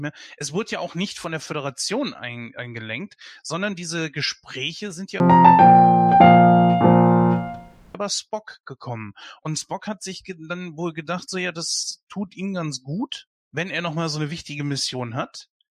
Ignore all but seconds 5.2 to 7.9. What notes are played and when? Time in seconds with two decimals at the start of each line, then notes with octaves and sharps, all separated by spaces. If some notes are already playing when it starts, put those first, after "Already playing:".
Already playing: C3 F3
5.30 A#5
5.45 A5
5.59 A#2 F3 G5
6.11 G5
6.20 A#2 F3 F5
6.81 A#2 F3